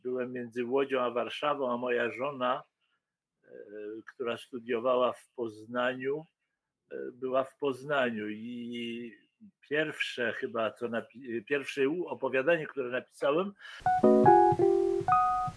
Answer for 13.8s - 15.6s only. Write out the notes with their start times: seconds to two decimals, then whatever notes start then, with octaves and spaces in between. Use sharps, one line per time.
13.86 F#5
14.03 A3 C#4 F#4 B4 D#5
14.26 F4 G4 F#5 G#5
14.59 F4 G4
15.08 F#5 D#6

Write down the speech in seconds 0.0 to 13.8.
Byłem między Łodzią a Warszawą, a moja żona, e, która studiowała w Poznaniu, była w Poznaniu i pierwsze chyba, co napi- pierwsze opowiadanie, które napisałem,